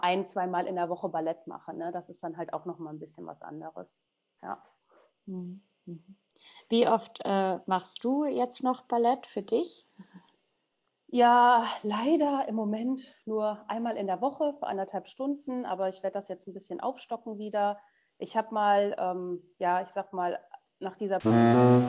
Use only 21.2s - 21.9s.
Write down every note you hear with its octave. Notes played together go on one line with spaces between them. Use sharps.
A2
A#2
B2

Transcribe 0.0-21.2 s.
ein, zweimal in der Woche Ballett machen. Ne? Das ist dann halt auch nochmal ein bisschen was anderes. Ja. Mhm. Wie oft äh, machst du jetzt noch Ballett für dich? Ja, leider im Moment nur einmal in der Woche für anderthalb Stunden, aber ich werde das jetzt ein bisschen aufstocken wieder. Ich habe mal, ähm, ja, ich sag mal, nach dieser